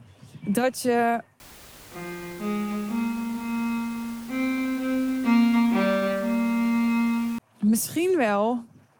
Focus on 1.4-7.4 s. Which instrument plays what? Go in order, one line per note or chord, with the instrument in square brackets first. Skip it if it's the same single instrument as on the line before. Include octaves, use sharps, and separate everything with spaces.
[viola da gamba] F3
G#3
A#3
A#3
C4
C4
A#3
G3
A#3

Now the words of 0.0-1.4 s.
dat je